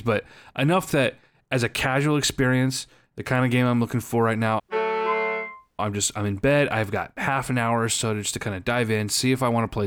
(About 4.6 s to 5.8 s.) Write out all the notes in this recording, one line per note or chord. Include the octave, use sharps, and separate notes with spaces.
F#3 A3 F#4
C6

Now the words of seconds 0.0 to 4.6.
but enough that as a casual experience, the kind of game I'm looking for right now,